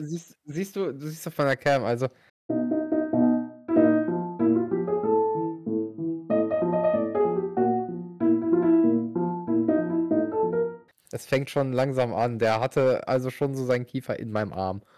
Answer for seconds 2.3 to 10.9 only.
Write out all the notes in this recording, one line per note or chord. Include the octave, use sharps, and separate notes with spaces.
B2 D#4
D#4
D#4
B2 D#4
E4
A#2 D#4
F3
A#2 E4
F4
F3 G4
G#4
A2 A4
E3
A2
E3
A2 D#5
D#5
F3
D#5
D#5
A2 D5
G#4
F3
G4
A#2 F#4
F3
A#2 E4
E4
F3 F4
E4
A#2
F3
A#2 E4
D#4
F3
E4
A2 D#4
A4
F3
A#4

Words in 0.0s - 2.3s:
du, siehst, siehst du, du siehst auf meiner Cam, also